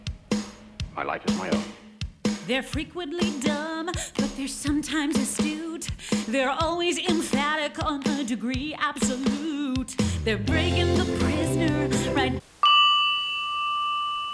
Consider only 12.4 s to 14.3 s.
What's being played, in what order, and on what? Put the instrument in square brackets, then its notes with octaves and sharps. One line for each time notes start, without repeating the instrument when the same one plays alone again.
[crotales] D6 F#7